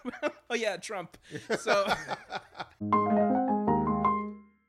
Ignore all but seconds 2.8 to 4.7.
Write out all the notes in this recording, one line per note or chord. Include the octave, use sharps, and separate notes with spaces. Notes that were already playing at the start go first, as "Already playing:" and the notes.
Already playing: G#2
G#3 C6
G#3 F5
D#5
F5
C4
F#5
G#3 G#5
D#2 A#5
G#3 C6
C6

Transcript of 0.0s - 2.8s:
about? oh yeah, Trump. So